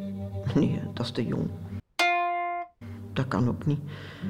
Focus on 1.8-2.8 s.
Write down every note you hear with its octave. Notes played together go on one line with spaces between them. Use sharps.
F4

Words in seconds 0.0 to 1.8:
Nee, dat is te jong.